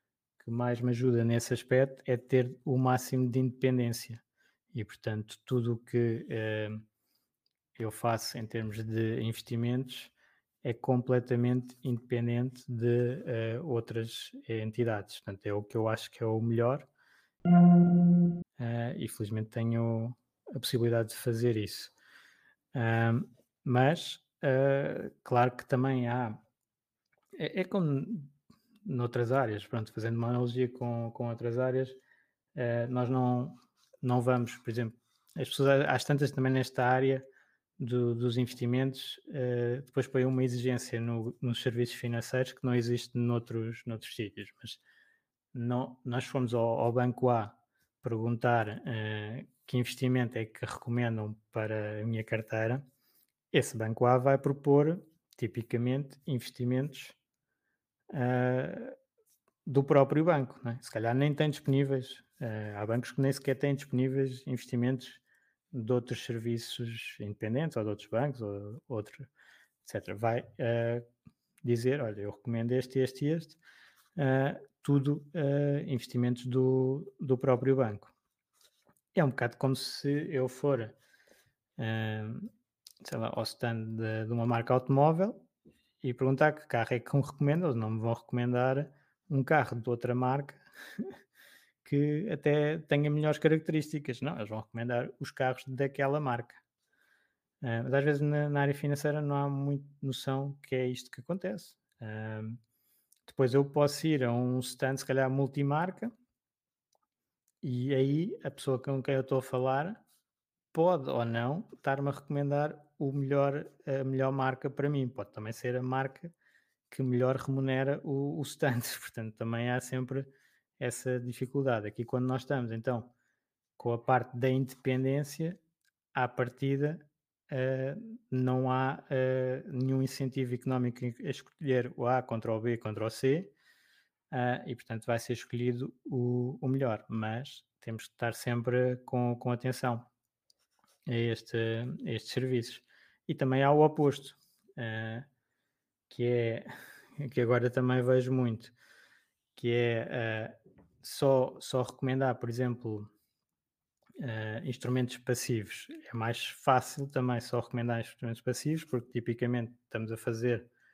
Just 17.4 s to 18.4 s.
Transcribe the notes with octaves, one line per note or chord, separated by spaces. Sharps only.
F3 F5
F3